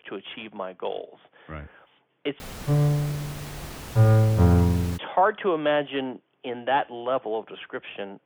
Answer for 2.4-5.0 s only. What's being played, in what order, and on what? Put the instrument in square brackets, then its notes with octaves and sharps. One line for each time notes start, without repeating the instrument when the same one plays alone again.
[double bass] D3
A2
F2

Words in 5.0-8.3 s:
hard to imagine in that level of description